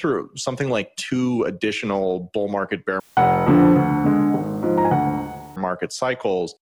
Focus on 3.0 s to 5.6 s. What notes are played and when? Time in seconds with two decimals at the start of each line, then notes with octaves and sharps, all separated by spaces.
3.17 F1 F#5
3.46 F2 D3 F3
3.76 D2
4.04 D3 G#3
4.34 G#1
4.62 G#2 F3
4.78 A#5
4.85 G#5
4.91 D2 F#5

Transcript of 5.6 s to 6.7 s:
market cycles